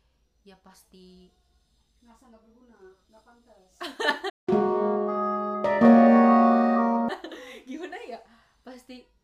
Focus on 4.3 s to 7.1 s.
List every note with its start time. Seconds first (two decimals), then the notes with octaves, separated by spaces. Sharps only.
4.49 G#3 A#3 F#4
5.07 G#4
5.64 D5 E5 A#5
5.81 A#3 F#4 G4 C#5 D#5
6.78 A#4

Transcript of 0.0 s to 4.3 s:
ya pasti ngerasa nggak berguna nggak pantas.